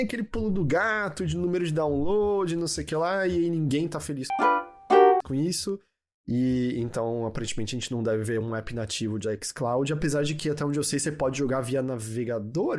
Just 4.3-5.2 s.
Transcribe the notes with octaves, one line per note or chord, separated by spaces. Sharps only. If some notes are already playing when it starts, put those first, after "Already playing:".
Already playing: G5
D4 F4 G#4 B4
D4 F#4 G4 A#4 F#5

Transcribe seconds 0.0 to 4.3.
aquele pulo do gato de número de download, não sei o que lá, e ninguém tá feliz